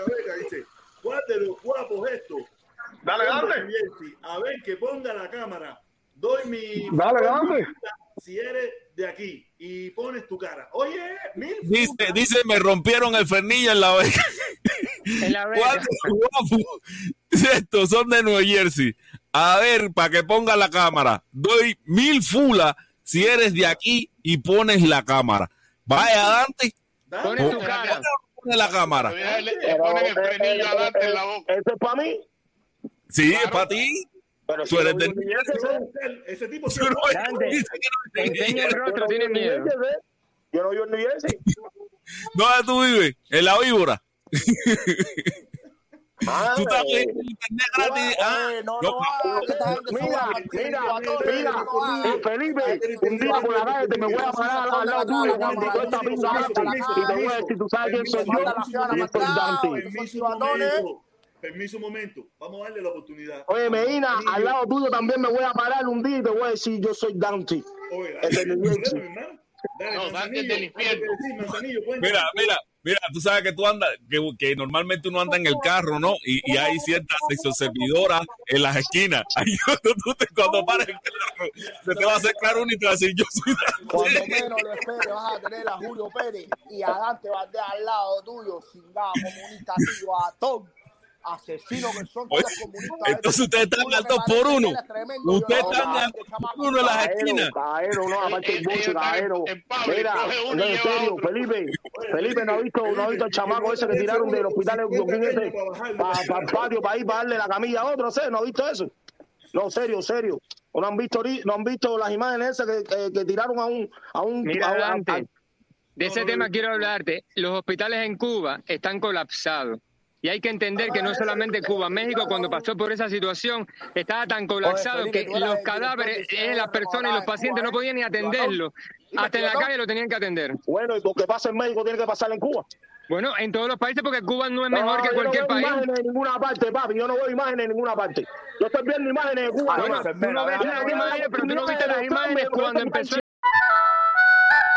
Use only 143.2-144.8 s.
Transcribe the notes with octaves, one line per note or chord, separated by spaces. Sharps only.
B5
A5
F#5
E5
F#5
A5
F#5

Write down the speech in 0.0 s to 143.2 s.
beca, dice, ¿cuál de los guapos esto? Dale, dale. A ver, que ponga la cámara. Doy mi. Dale, dale. Si eres de aquí y pones tu cara. Oye, mil. Dice, dice, me rompieron el fernillo en la oreja. en la son de Nueva Jersey. A ver, para que ponga la cámara. Doy mil fulas si eres de aquí y pones la cámara. Vaya, Dante. Dale. Pone tu cara. Pone la cámara. Le ponen el frenillo adelante en la boca. Eso es para mí. Sí, es para ti. Pero Tú eres del- Ese- Ese tipo Tú no- dice que no- Enseña el yo rostro, tiene miedo. Yo no vivo en New Jersey. ¿Dónde tú vives? En la víbora. Ah, Tú estás eh, en internet gratis. Ah, Oye, no, no, ah, Mira, mira, mira, ah. eh, Felipe, un día por la calle te me voy a parar al, lado tuyo con y te voy a decir, tú sabes quién soy yo y esto es Dante. Permiso un momento. Vamos a darle la oportunidad. Oye, Medina, al lado tuyo también me voy a parar un día y te voy a decir, yo soy Dante. Oye, El dale, hermano. Dale, No, Dante del infierno. decir. Mira, mira, mira, tú sabes que tú andas, que, que normalmente uno anda en el carro, ¿no? Y, y hay ciertas servidoras en las esquinas. Ahí tú te, cuando pares el carro, se te va a acercar uno y te va a decir, yo soy Cuando Dante. menos lo esperes, vas a tener a Julio Pérez y a Dante Valdés al lado tuyo, cingado, comunista, tío, atón, asesino que son comunistas. Entonces ustedes están al dos por uno. Ustedes están al dos por uno en las esquinas. Caballero, no, aparte el bolso, caballero. En Pablo, Mira, no, en serio. Felipe, Felipe, ¿no ha visto, no ha visto el chamaco ese que tiraron del hospital de para el patio para ir para darle la camilla a otro? ¿No ha visto eso? No, serio, serio. ¿No han visto, no han visto las imágenes esas que, que, que tiraron a un... A un Mira, a- de ese tema quiero hablarte. Los hospitales en Cuba están colapsados. Y hay que entender que no solamente Cuba, México cuando pasó por esa situación estaba tan colapsado que los cadáveres de las personas y los pacientes no podían ni atenderlo. Hasta en la calle lo tenían que atender. Bueno, y lo que pasa en México tiene que pasar en Cuba. Bueno, en todos los países porque Cuba no es mejor No, que yo cualquier no veo país. imágenes en ninguna parte, papi. Yo no veo imágenes en ninguna parte. Yo estoy viendo imágenes de Cuba. Bueno, Mira, tú no ves las imágenes, pero tú no viste las imágenes cuando empezó